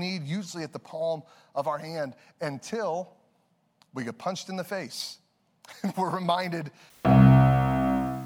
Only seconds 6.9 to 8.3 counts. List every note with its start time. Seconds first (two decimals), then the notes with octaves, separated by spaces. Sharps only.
7.05 C2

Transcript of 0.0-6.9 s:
need, usually at the palm of our hand, until we get punched in the face. And we're reminded